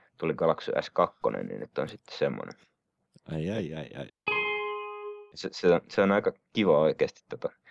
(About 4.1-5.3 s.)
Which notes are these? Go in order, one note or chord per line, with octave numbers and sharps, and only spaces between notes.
G#4 C6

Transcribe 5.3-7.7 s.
Se, se, on, se on aika kiva oikeasti tota,